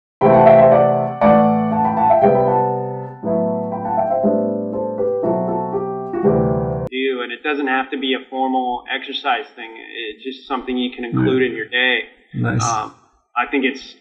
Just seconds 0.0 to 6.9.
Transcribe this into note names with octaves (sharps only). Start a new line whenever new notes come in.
C3 E3 A3 C4 E4 G5 B5
F#5 A5
E5 G5
C5 E5
D5 F#5
A2 E3 A3 D5 F#5
F#5 A5
G5 B5
F#5 A5
E5 G5
C3 G3 B3 E5 G5
B5
F#5 A5
A2 F#3 B3 E4
G5 B5
F#5 A5
E5 G5
C5 E5
A2 G3 B3 D4 C5 E5
A4 C5
G4 B4
B2 F#3 C4 E4 F#4 A4
F#4 A4
G4
F#4
D2 C3 E3 G3 G4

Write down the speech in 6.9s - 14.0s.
do. And it doesn't have to be a formal exercise thing. It's just something you can include in your day. Nice. Um, I think it's,